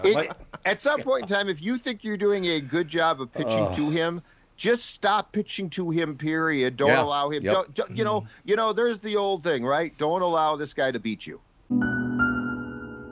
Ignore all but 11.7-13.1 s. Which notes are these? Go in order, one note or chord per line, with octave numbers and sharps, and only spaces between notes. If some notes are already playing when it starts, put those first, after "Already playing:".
Already playing: B2 G#3 B3 D4
F#6
F6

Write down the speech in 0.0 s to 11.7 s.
It- like- at some point in time, if you think you're doing a good job of pitching to him, just stop pitching to him. Period. Don't Yeah, allow him. yep. Don't, don't- you know. You know. There's the old thing, right? Don't allow this guy to beat you.